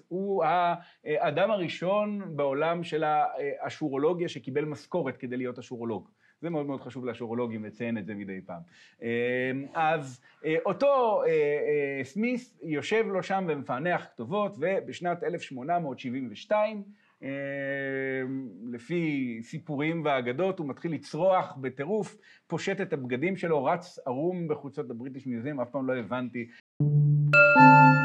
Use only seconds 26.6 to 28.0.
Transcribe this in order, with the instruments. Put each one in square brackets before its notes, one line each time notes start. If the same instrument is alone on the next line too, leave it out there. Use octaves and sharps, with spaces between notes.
[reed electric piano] D3
[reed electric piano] D5 [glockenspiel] F6 E7
[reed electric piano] D3 C4 [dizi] A5